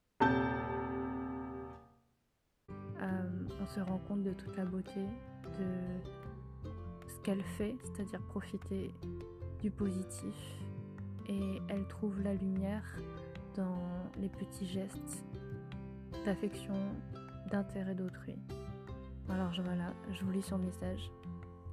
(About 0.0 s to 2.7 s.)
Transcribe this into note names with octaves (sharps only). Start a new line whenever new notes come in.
D#1 C3 A5 G6